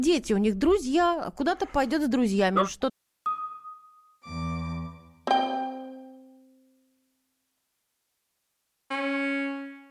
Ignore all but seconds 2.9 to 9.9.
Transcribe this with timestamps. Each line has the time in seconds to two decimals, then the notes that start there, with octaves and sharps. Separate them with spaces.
3.26 D#6
4.25 E2 D6
5.27 C4 G5
8.91 C#4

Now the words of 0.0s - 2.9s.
дети, у них друзья, куда-то пойдет с друзьями. Да. Что